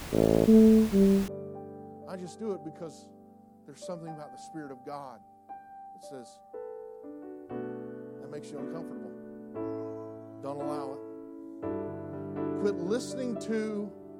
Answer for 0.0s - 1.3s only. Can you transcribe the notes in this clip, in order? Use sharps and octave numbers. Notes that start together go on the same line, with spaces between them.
A1
A3
G3